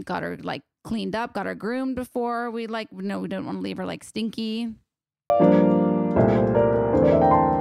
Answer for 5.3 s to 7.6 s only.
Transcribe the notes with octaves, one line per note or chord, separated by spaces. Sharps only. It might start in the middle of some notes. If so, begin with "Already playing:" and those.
Already playing: D5 F5
G2 F3 A#3 D4
C2 A#2 A3 C4 C5 E5
C5
A#4 D5
A#4
E2 D3 A3 C4 C5
A#4 D5
C5 E5
G5 A#5
A5 C6